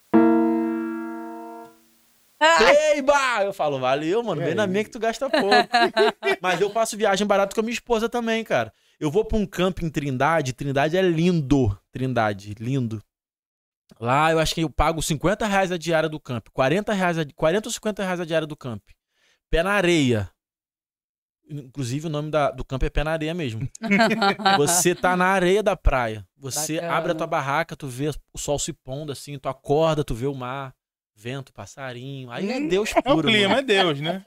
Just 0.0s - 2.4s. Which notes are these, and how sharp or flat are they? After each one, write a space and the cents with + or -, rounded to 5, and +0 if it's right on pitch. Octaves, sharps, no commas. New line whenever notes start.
A#3 -20 E4 +0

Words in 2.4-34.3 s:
Playboy! Eu falo, valeu, mano, vem na minha que tu gasta pouco. Mas eu faço viagem barato com a minha esposa também, cara. Eu vou pra um camping em Trindade, Trindade é lindo. Trindade, lindo. Lá eu acho que eu pago 50 reais a diária do camp, 40, reais a, 40 ou 50 reais a diária do camp. Pé na areia. Inclusive o nome da- do campo é pé na areia mesmo. Você tá na areia da praia. Você Bacana. abre a tua barraca, tu vê o sol se pondo assim, tu acorda, tu vê o mar, vento, passarinho. Aí é Deus É o puro. clima, mano. é Deus, né?